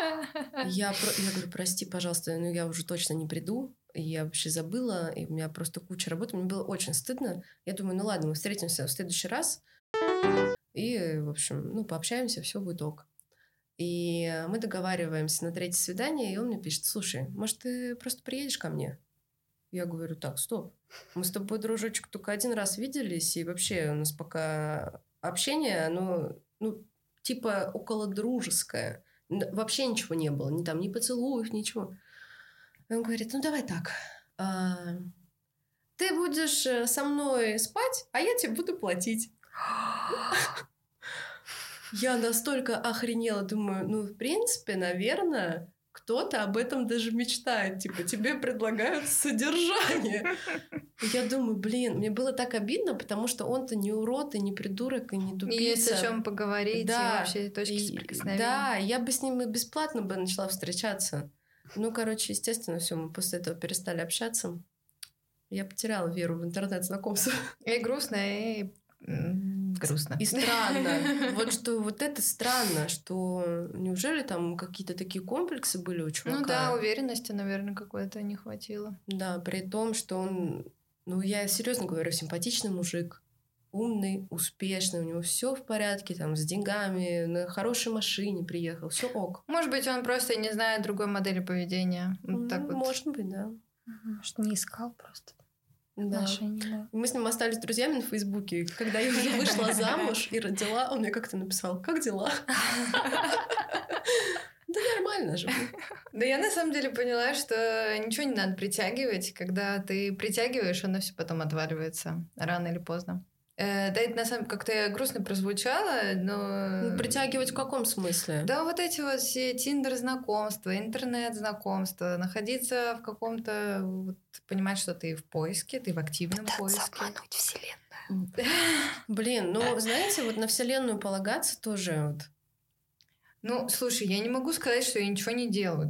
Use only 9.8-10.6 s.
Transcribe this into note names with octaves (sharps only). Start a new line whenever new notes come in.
A4
E4
F#4
E2 B2 G3 D4 G4
B4